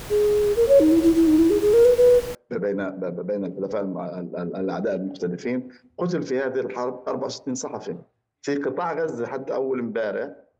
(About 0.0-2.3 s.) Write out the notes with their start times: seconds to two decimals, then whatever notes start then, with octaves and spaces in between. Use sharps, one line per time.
0.10 G#4
0.56 A#4
0.68 C#5
0.80 D#4
0.91 E4
1.03 E4
1.16 E4
1.27 D#4
1.38 E4
1.50 G#4
1.62 G#4
1.73 A#4
1.85 B4
1.97 B4